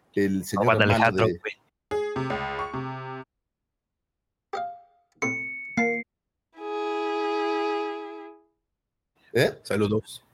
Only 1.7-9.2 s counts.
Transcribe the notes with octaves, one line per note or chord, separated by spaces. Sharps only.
G#4
C3
C#2
C#6
C3
G4 D#5 F5
A2 C3 C6 C#7
A#3 F5 A5 C7
E4 G#4